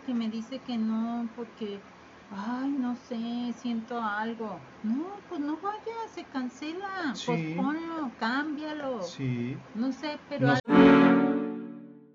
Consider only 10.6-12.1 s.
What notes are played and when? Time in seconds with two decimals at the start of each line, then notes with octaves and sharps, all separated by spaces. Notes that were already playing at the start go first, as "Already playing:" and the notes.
10.71 D3 F#3 A#3 C#4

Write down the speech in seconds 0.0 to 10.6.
que me dice que no porque, ay, no sé, siento algo. No, pues no vayas, se cancela, Sí. posponlo, cámbialo. Sí, No sé, pero Nos